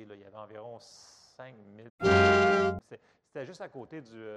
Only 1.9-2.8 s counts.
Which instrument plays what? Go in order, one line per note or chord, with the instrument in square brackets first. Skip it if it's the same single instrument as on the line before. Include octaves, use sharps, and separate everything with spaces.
[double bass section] F#2 [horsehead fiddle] G#3 F5 [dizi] G4